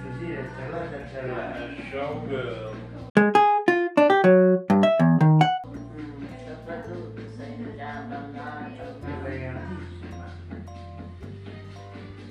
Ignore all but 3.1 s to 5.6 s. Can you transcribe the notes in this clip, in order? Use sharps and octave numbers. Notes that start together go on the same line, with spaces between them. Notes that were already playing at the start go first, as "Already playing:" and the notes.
G#3
G#4
F4
D4
G4
F#3
G2
E5
E2
D#3
F#5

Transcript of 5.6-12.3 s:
Mm, soprattutto sei già ballata,